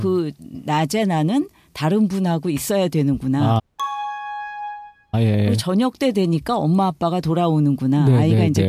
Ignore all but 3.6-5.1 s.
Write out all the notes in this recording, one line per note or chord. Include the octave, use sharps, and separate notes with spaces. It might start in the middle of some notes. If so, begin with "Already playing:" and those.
G#5 C#6